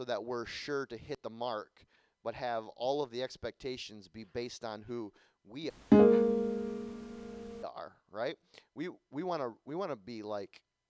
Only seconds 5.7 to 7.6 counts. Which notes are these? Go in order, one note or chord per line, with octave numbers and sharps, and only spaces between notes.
G#3
A#3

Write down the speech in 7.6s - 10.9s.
are, right? We we want to we want to be like